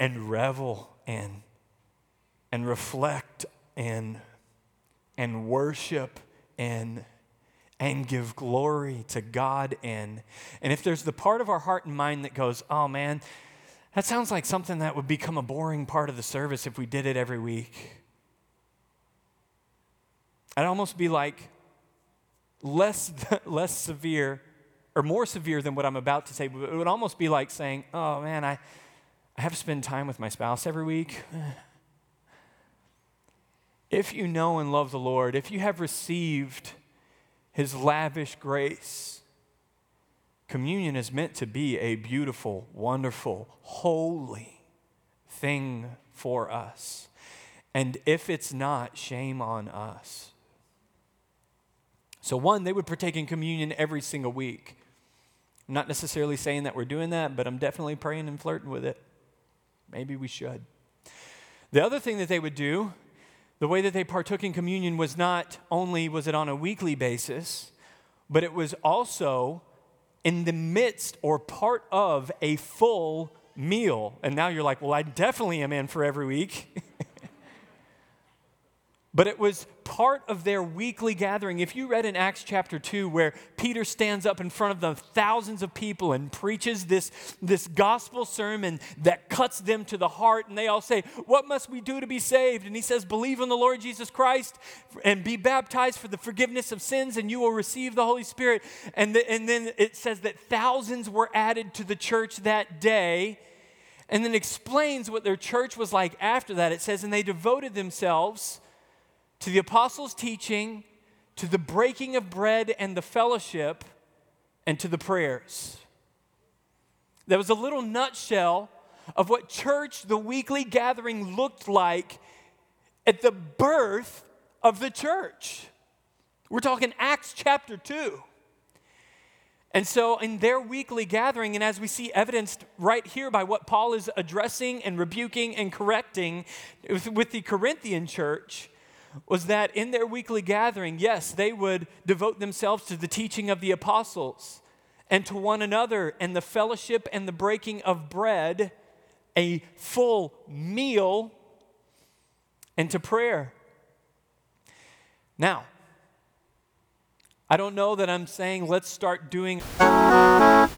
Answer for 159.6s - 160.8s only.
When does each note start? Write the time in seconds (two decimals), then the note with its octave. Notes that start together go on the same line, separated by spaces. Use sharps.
159.80 F#3 A3 C#4 E4 C#5 F#5
160.09 F#3 B3 F#4
160.38 A3 C#4 E4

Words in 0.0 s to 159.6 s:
and revel in and reflect in and worship in and give glory to God in. And if there's the part of our heart and mind that goes, oh man, that sounds like something that would become a boring part of the service if we did it every week. I'd almost be like less, less severe or more severe than what I'm about to say. It would almost be like saying, oh man, I, I have to spend time with my spouse every week. If you know and love the Lord, if you have received his lavish grace, communion is meant to be a beautiful, wonderful, holy thing for us. And if it's not, shame on us. So, one, they would partake in communion every single week. I'm not necessarily saying that we're doing that, but I'm definitely praying and flirting with it. Maybe we should. The other thing that they would do the way that they partook in communion was not only was it on a weekly basis, but it was also in the midst or part of a full meal. And now you're like, well, I definitely am in for every week. But it was part of their weekly gathering. If you read in Acts chapter 2, where Peter stands up in front of the thousands of people and preaches this, this gospel sermon that cuts them to the heart, and they all say, What must we do to be saved? And he says, Believe in the Lord Jesus Christ and be baptized for the forgiveness of sins, and you will receive the Holy Spirit. And, the, and then it says that thousands were added to the church that day. And then explains what their church was like after that. It says, And they devoted themselves to the apostles' teaching, to the breaking of bread and the fellowship, and to the prayers. That was a little nutshell of what church, the weekly gathering, looked like at the birth of the church. We're talking Acts chapter 2. And so, in their weekly gathering, and as we see evidenced right here by what Paul is addressing and rebuking and correcting with the Corinthian church, was that in their weekly gathering, yes, they would devote themselves to the teaching of the apostles and to one another and the fellowship and the breaking of bread, a full meal, and to prayer. Now, I don't know that I'm saying let's start doing